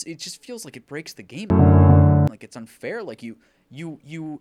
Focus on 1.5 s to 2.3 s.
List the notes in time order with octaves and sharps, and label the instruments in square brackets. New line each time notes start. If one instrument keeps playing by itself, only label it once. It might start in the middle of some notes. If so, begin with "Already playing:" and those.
Already playing: [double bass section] F#2 [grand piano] A3 E4
[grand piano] D3
D3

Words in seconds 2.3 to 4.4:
Like it's unfair. Like you, you, you.